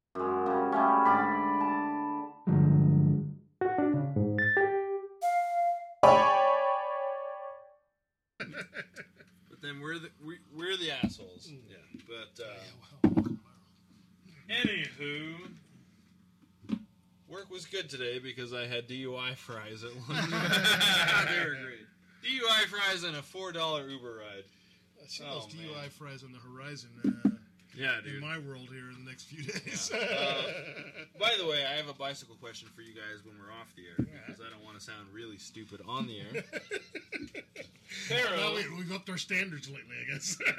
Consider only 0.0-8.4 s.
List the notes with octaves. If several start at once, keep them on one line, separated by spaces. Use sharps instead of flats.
F#2 G#3
C#3 G3
G3 A3 C#4
G#2 D3 D5 B5
A5
G2 D3 F3 F#3 G#3
F#4
D4
C#3
G#2
A6
G4
F5
C#5 D5 G5 G#5 B5 C#6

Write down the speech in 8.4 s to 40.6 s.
but then we're the we, we're the assholes. Yeah. But uh, anywho, work was good today because I had DUI fries at lunch. they were great. DUI fries and a four dollar Uber ride. I see Oh, those man. DUI fries on the horizon. Uh, Yeah, In dude. my world here in the next few days. Uh, by the way, I have a bicycle question for you guys when we're off the air because I don't want to sound really stupid on the air. Well, we, we've upped our standards lately, I guess.